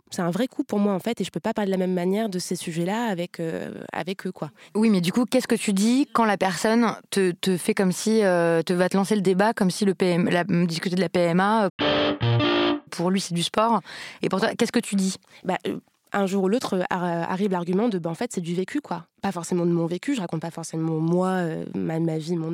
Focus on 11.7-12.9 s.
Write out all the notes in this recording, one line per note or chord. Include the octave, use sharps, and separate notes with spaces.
D4 G4 A4 C5 D5
A#2
D4 F4